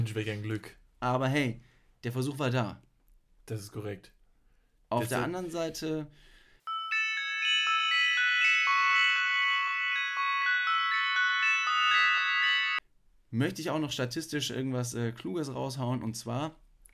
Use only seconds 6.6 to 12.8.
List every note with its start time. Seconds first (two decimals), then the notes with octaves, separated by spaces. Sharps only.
6.67 E6
6.91 A6 C#7 E7
7.17 G#6
7.42 D#7 F#7
7.67 E6
7.91 B6 D#7
8.17 F#6
8.41 C#7 E7
8.67 C#6
8.92 E6 B6 F#7
9.16 F#6
9.41 C#7 F#7
9.67 C#6
9.92 G#6 D#7
10.17 C#6
10.42 F#6 B6
10.67 E6
10.91 A6 C#7
11.16 F#6
11.42 A6 E7
11.67 D#6
11.91 G#6 B6
12.17 D#6
12.42 A6 C#7 F#7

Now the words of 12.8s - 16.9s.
möchte ich auch noch statistisch irgendwas äh, Kluges raushauen und zwar.